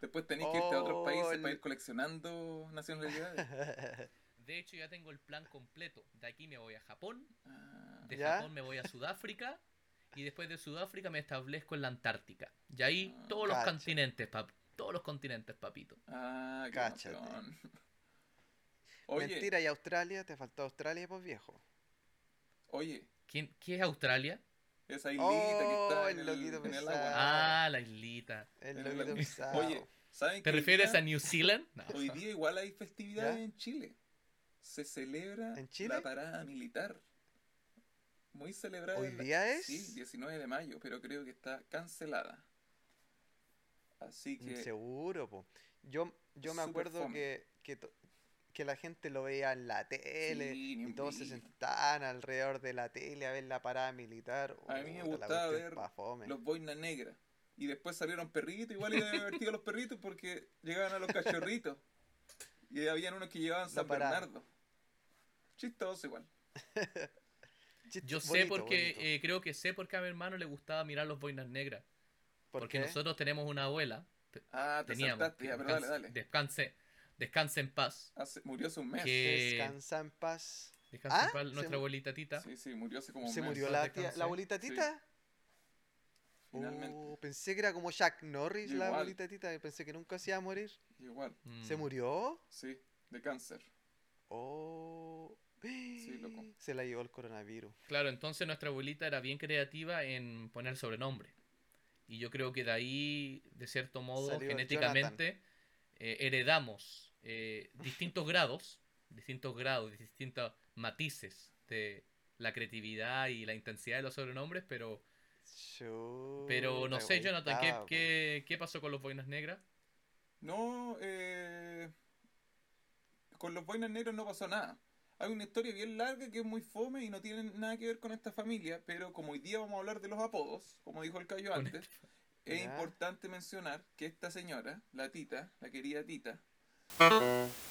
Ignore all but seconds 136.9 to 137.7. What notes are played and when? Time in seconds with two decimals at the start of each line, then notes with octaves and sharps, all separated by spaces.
137.00 E3
137.10 A3
137.20 B2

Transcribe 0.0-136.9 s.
Después tenéis que irte a otros Oh, países el- para ir coleccionando nacionalidades. De hecho, ya tengo el plan completo. De aquí me voy a Japón, Ah, de ¿Ya? Japón me voy a Sudáfrica y después de Sudáfrica me establezco en la Antártica. Y ahí Ah, todos los continentes, pap todos los continentes, papito. ah, qué. Oye, Mentira, y Australia, te faltó Australia, pues viejo. oye, ¿Quién, ¿Qué es Australia? esa islita que Oh, está el en el, loquito en el agua. Ah, la islita. El loquito pisado. Oye, ¿saben ¿Te que refieres día- a New Zealand? No. Hoy día igual hay festividades ¿Ya? en Chile. Se celebra ¿En Chile? la parada militar. Muy celebrada. ¿Hoy en la- día es? Sí, 19 de mayo, pero creo que está cancelada. Así que... Seguro, po. Yo, yo me acuerdo fome. que, que, to- que la gente lo veía en la tele Sí, y todos se sentaban alrededor de la tele a ver la parada militar. A mí me gustaba ver los boinas negras. Y después salieron perritos, igual era divertido los perritos porque llegaban a los cachorritos. Y habían unos que llevaban San. Bernardo. Chistoso igual. Yo sé bonito, porque, bonito. eh, creo que sé porque a mi hermano le gustaba mirar los boinas negras. ¿Por porque qué? nosotros tenemos una abuela, Ah, te teníamos, saltaste, ya, pero dale, descanse, dale. descanse, descanse en paz. Hace- murió hace un mes. que- Descansa en paz. Descanse ¿Ah? en paz Se nuestra abuelita Tita. Sí, sí, murió hace como un ¿Se mes. murió paz la, tía, la abuelita Sí. Tita? Finalmente. Oh, pensé que era como Jack Norris la abuelita Tita. Pensé que nunca se iba a morir. Igual, ¿Se Mm. murió? sí, de cáncer. Oh. loco. Se la llevó el coronavirus. Claro, entonces nuestra abuelita era bien creativa en poner sobrenombre. Y yo creo que de ahí, de cierto modo, Salió genéticamente, eh, heredamos eh, distintos grados, distintos grados, distintos matices de la creatividad y la intensidad de los sobrenombres, pero, pero no sé, Jonathan, ¿qué, estaba, po. qué, qué pasó con los boinas negras? No, eh, con los boinas negros no pasó nada. Hay una historia bien larga que es muy fome y no tiene nada que ver con esta familia, pero como hoy día vamos a hablar de los apodos, como dijo el Cayo antes, es Ya. importante mencionar que esta señora, la tita, la querida tita,